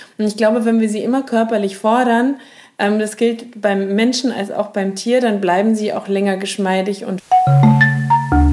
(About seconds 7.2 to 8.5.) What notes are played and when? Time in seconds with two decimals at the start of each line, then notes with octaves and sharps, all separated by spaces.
7.32 F#5
7.47 C#3
7.63 A3
7.81 A6
8.10 A#5
8.32 D2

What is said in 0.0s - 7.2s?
Und ich glaube, wenn wir sie immer körperlich fordern, das gilt beim Menschen als auch beim Tier, dann bleiben sie auch länger geschmeidig und